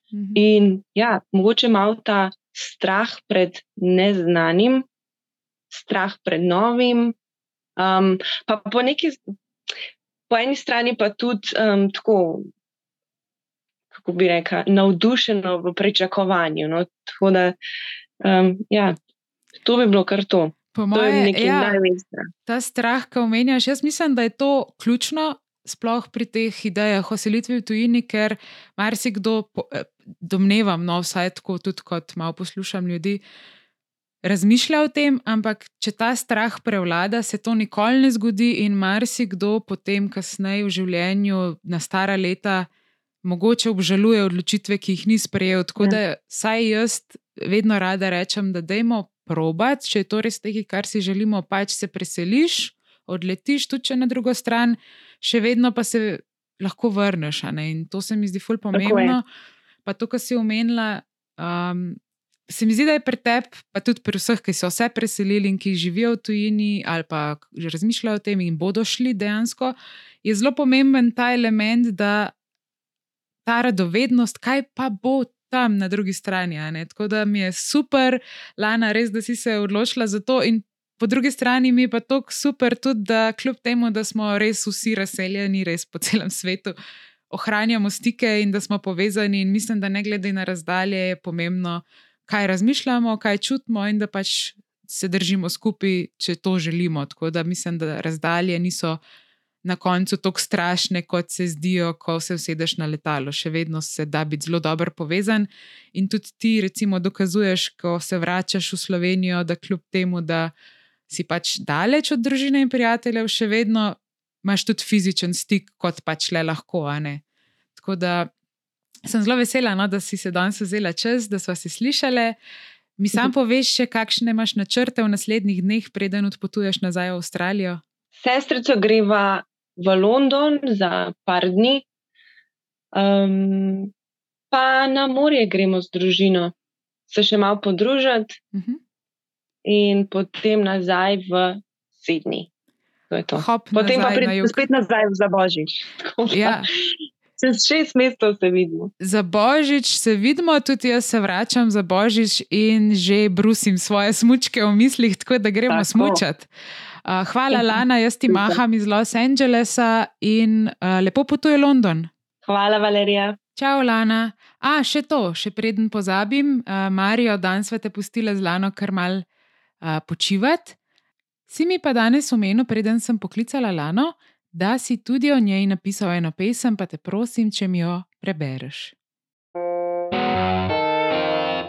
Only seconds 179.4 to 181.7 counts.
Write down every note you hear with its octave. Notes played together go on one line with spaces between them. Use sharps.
F3
F#3 G#3 B3
F#2
D#3 A4
C4 F4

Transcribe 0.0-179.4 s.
Mhm. in ja, mogoče malo ta strah pred neznanim, strah pred novim, um, pa po neki, po eni strani pa tudi um, tako, kako bi rekla, navdušeno v pričakovanju. No? Tako da, um, ja, to bi bilo kar to. Po To je moje, nekaj ja, največjega. ta strah, ki omenjaš, jaz mislim, da je to ključno, sploh pri teh idejah o selitvi v tujini, ker marsikdo, eh, domnevam, no, vsaj tako tudi kot malo poslušam ljudi, razmišlja o tem, ampak če ta strah prevlada, se to nikoli ne zgodi in marsikdo potem, kasneje v življenju, na stara leta, mogoče obžaluje odločitve, ki jih ni sprejel. Tako Ja. da, saj jaz vedno rada rečem, da dajmo probat, če je to res nekaj, kar si želimo, pač se preseliš, odletiš tudi če na drugo stran, še vedno pa se lahko vrneš. In to se mi zdi ful pomembno. Pa to, kar si omenila, um, se mi zdi, da je pri tebi, pa tudi pri vseh, ki so se preselili in ki živijo v tujini ali pa že razmišljajo o tem in bodo šli dejansko, je zelo pomemben ta element, da ta radovednost, kaj pa bo tam na drugi strani. Tako da mi je super, Lana, res, da si se odločila za to. In po drugi strani mi je pa tako super tudi, da kljub temu, da smo res vsi razseljeni, res po celem svetu, ohranjamo stike in da smo povezani. In mislim, da ne glede na razdalje, je pomembno, kaj razmišljamo, kaj čutimo in da pač se držimo skupaj, če to želimo. Tako da mislim, da razdalje niso na koncu tako strašne, kot se zdijo, ko se usedeš na letalo. Še vedno se da biti zelo dobro povezan. In tudi ti, recimo, dokazuješ, ko se vračaš v Slovenijo, da kljub temu, da si pač daleč od družine in prijateljev, še vedno imaš tudi fizičen stik, kot pač le lahko. Tako da sem zelo vesela, no, da si se danes vzela čas, da smo se slišali. Mi sam poveš, še, kakšne imaš načrte v naslednjih dneh, preden odpotuješ nazaj v Avstralijo? Sestrico greva v London za par dni, um, pa na morje gremo z družino, se še malo podružiti Mhm. in potem nazaj v Sydney. Hop Potem pa nazaj na pridemo jug. spet nazaj za Božič. Ja. Čez šest mesecev se vidimo. Za božič se vidimo, tudi jaz se vračam za božič in že brusim svoje smučke v mislih, tako da gremo Tako. smučati. Uh, hvala. Lana, jaz ti maham iz Los Angelesa in uh, lepo potuje London. Hvala, Valerija. Čau, Lana. A, še to, še preden pozabim, uh, Marijo, danes sva te pustila z Lano kar mal uh, počivati. Si mi pa danes omenil, preden sem poklicala Lano, da si tudi o njej napisal eno pesem, pa te prosim, če mi jo prebereš.